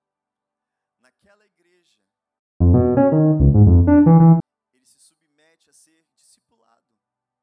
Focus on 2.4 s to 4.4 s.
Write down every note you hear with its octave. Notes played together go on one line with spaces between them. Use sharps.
F2
B2
C#4
D#3
C#2
G#2
F2
D4
E3
E3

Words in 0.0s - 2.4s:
Naquela igreja,